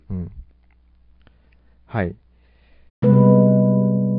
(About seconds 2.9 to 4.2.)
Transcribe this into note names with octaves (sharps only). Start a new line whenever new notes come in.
C3 G3 G#3 B3 B4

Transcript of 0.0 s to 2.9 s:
うん。はい。っ